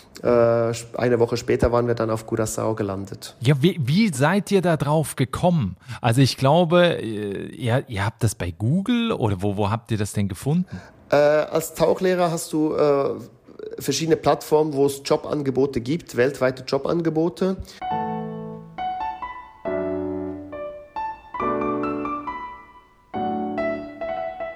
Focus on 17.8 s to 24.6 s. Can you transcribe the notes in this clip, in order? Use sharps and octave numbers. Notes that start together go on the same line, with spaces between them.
F#5
A2 E3 A3 A5
F#5
A5
B5
F#2 F#3 D4 E5
D5
A5
B5
B2 A3 D4 D6
D6
E6
D6
B5
A2 F#3 D4 F#5
E5
E5
F#5
E5
E5